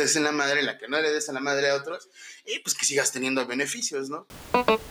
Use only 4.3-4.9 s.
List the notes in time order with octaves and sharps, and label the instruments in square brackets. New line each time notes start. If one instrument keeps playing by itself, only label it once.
[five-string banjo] B3
A3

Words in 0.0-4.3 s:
des en la madre, en la que no le des en la madre a otros, y pues que sigas teniendo beneficios, ¿no?